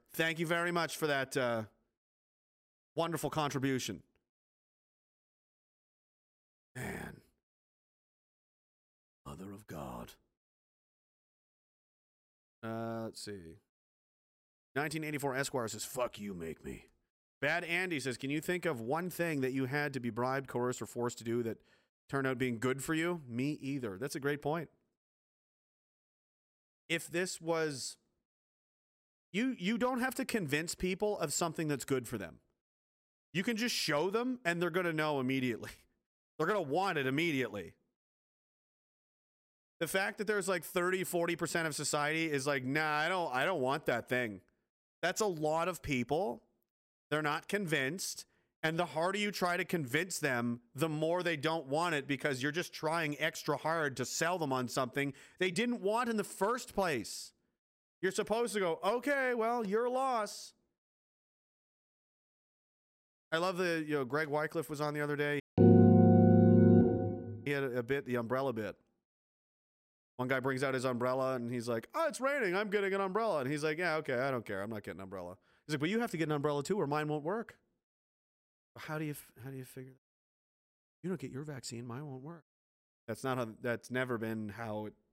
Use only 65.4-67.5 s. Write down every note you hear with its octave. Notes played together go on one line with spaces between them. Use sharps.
G#2 F3 A#3 C4 F#4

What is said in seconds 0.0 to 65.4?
Thank you very much for that uh, wonderful contribution. Man. Mother of God. Uh, let's see. 1984 Esquire says, fuck you, make me. Bad Andy says, can you think of one thing that you had to be bribed, coerced, or forced to do that turned out being good for you? Me either. That's a great point. If this was you you don't have to convince people of something that's good for them. You can just show them and they're going to know immediately. They're going to want it immediately. The fact that there's like 30, 40% of society is like, "Nah, I don't I don't want that thing." That's a lot of people. They're not convinced. And the harder you try to convince them, the more they don't want it because you're just trying extra hard to sell them on something they didn't want in the first place. You're supposed to go, okay, well, your loss. I love the, you know, Greg Wycliffe was on the other day.